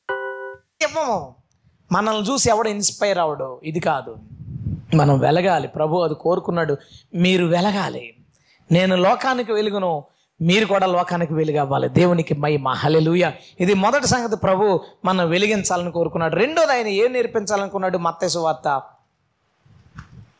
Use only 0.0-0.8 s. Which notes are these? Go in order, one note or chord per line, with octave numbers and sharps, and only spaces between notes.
G4 C5 B5 F#6